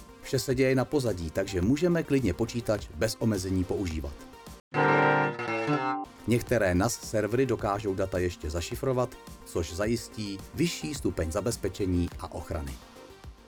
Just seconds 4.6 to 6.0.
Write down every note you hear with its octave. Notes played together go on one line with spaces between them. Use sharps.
A#2 D3 G3 C4 G4 A#4
A2
A#2
A#2
A2
D3
C3